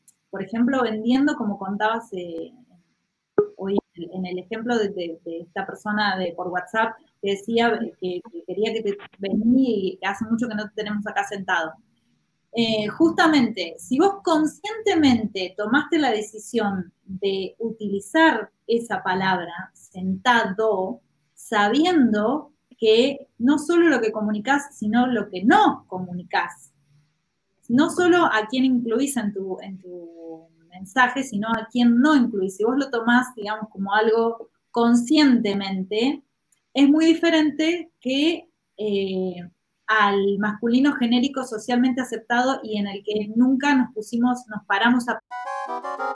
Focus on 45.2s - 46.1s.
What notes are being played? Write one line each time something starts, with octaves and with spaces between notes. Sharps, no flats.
F#5 B5
C#5 G5 G#5 C6
B3 E4 G4 G5
C#4 F#4 D5 C6
C4 C#4 G#4 A#4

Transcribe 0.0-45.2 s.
por ejemplo, vendiendo, como contabas eh, hoy en el ejemplo de, esta persona de, por WhatsApp, que decía que, quería que te vení y hace mucho que no te tenemos acá sentado. Eh, justamente, si vos conscientemente tomaste la decisión de utilizar esa palabra, sentado, sabiendo que no solo lo que comunicas, sino lo que no comunicas. No solo a quién incluís en tu, en tu mensaje, sino a quién no incluís. Si vos lo tomás, digamos, como algo conscientemente, es muy diferente que eh, al masculino genérico socialmente aceptado y en el que nunca nos pusimos, nos paramos a